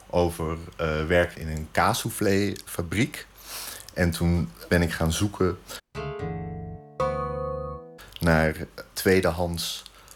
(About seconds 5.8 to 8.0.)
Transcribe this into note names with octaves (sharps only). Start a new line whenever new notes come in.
C#2 D3 G#3 A3 F5
G1 D2 D3 E3
D2 E3 B3 C5 C#6 D#6